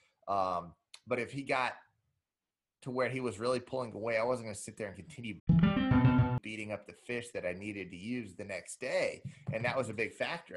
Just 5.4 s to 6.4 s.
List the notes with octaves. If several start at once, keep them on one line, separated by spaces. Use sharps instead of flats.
E3
G3
C4
B2
B2
B2